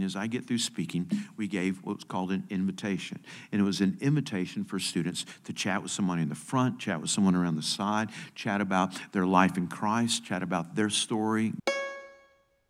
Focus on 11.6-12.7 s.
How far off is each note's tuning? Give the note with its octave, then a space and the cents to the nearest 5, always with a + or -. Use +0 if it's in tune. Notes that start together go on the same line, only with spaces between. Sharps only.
C#5 -5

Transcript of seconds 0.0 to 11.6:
As I get through speaking, we gave what was called an invitation. And it was an invitation for students to chat with someone in the front, chat with someone around the side, chat about their life in Christ, chat about their story,